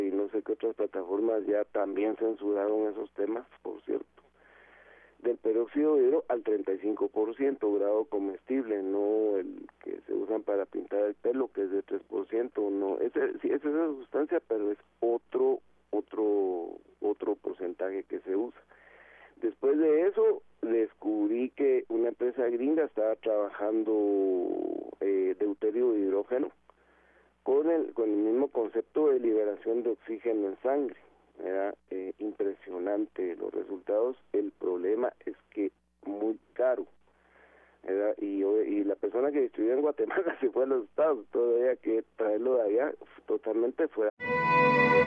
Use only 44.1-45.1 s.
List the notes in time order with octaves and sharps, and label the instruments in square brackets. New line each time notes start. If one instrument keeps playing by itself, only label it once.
[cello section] E2 D3 A3 B4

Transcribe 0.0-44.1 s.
y no sé qué otras plataformas ya también censuraron esos temas, por cierto. Del peróxido de hidrógeno al 35% grado comestible, no el que se usan para pintar el pelo, que es de 3%, no, ese, sí, es esa sustancia, pero es otro, otro, otro porcentaje que se usa. Después de eso, descubrí que una empresa gringa estaba trabajando eh, deuterio de hidrógeno con el, con el mismo concepto de liberación de oxígeno en sangre. Era eh, impresionante los resultados. El problema es que muy caro. Y, y la que estudió en Guatemala se fue a los Estados, todavía que traerlo de allá totalmente fue